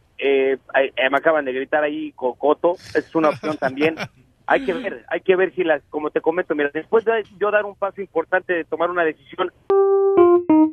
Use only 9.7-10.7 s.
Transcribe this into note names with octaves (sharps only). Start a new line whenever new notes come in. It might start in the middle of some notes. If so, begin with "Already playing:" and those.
Already playing: G4
F4
D#4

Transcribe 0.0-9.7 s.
Eh, hay- eh, me acaban de gritar ahí Cocoto, es una opción también. Hay que ver, hay que ver si las, como te comento, mira, después de yo dar un paso importante de tomar una decisión,